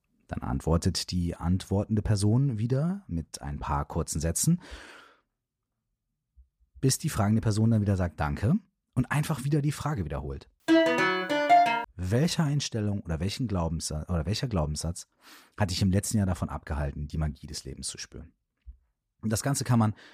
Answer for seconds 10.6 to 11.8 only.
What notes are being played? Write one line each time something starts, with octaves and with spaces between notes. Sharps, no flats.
E4
B3
F#3
D4
F5
A#3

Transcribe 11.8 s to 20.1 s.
Welche Einstellung oder welchen Glaubenssatz oder welcher Glaubenssatz hat dich im letzten Jahr davon abgehalten, die Magie des Lebens zu spüren? Das Ganze kann man